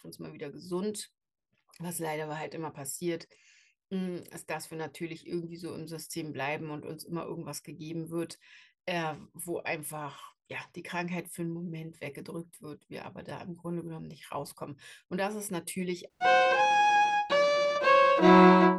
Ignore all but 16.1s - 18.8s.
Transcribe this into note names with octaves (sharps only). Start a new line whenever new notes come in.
C5 F#5
G#5
D5
C5 C#5
F#3 E4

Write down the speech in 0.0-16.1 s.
uns mal wieder gesund, was leider halt immer passiert ist, dass wir natürlich irgendwie so im System bleiben und uns immer irgendwas gegeben wird, äh, wo einfach ja, die Krankheit für einen Moment weggedrückt wird, wir aber da im Grunde genommen nicht rauskommen. Und das ist natürlich